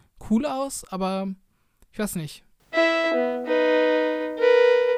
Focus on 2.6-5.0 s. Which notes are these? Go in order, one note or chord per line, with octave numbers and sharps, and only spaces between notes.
E4 E5
B3
D#4 B4
A#4 B4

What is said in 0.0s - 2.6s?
cool aus, aber ich weiß nicht.